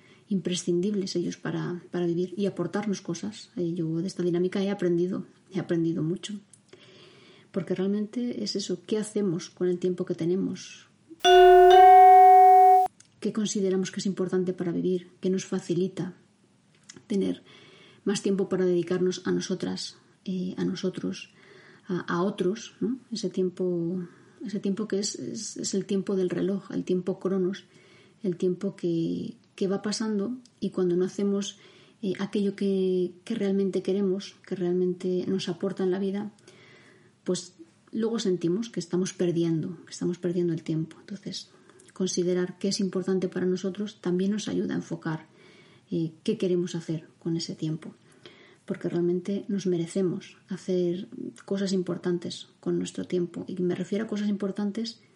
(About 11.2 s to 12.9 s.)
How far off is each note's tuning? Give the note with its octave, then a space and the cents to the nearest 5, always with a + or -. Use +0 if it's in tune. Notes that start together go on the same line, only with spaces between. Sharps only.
F#4 +0 F5 +25
G4 +0 F#5 +0